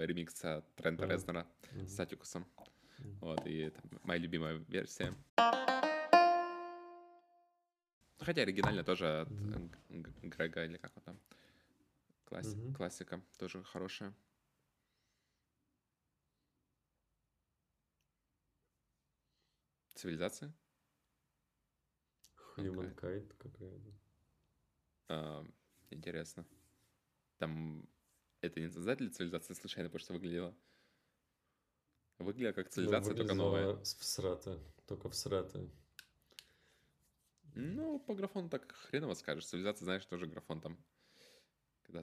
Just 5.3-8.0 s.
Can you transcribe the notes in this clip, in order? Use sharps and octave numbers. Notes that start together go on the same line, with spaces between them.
A#3
C4
C4
D#4
F4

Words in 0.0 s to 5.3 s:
ремикс от Трента а. Резнера mm-hmm. с Атикусом. Mm-hmm. Вот, и это моя любимая версия.